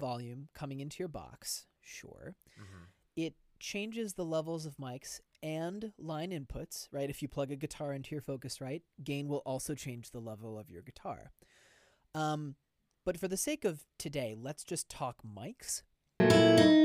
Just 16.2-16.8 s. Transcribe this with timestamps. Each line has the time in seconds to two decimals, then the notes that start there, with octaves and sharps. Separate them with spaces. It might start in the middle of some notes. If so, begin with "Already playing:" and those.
Already playing: A#2 F#3 A3
16.30 E4
16.58 D#4